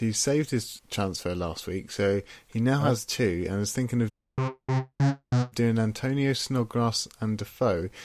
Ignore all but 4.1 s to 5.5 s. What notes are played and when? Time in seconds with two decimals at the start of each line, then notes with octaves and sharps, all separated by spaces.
4.38 C3
4.69 C3
5.00 C#3
5.32 B2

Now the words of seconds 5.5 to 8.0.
doing Antonio Snodgrass and Defoe